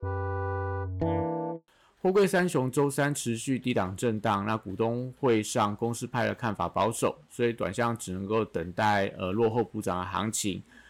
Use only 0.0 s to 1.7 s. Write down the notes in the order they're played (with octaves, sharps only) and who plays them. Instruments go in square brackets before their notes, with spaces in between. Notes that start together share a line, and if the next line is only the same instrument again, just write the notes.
[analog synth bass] F#2 [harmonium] G4 B4
[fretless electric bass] E3 [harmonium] A#3 D4